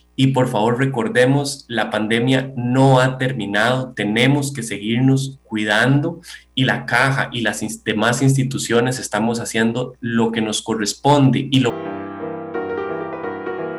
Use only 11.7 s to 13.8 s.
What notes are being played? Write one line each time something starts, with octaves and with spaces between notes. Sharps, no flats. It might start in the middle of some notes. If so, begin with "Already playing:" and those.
Already playing: G2 E3 A#3 G4
G2
E3 A#3
G2 F#4 A#4
A#4
G4
E3 A#3
G4
B4
G2 F#4 A#4
F#4 A#4
E3 A#3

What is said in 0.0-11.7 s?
y por favor recordemos, la pandemia no ha terminado, tenemos que seguirnos cuidando y la caja y las demás instituciones estamos haciendo lo que nos corresponde y lo